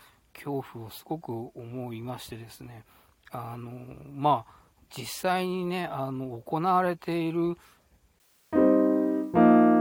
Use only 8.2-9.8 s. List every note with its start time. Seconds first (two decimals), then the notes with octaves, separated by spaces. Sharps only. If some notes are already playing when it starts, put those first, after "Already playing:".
8.53 G3 C4 D#4
9.34 F3 A#3 D#4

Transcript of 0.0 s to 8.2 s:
恐怖をすごく思いましてですね、あの、まあ、実際にね、あの、行われている